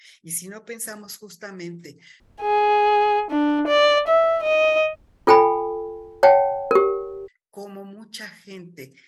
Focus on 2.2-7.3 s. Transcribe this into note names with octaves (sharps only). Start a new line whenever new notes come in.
G#4
D4
D5
E5
D#5
F4 A4 G5 G#5 B5
C#5 F#5 G5 A5
G4 A#4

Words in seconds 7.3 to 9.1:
como mucha gente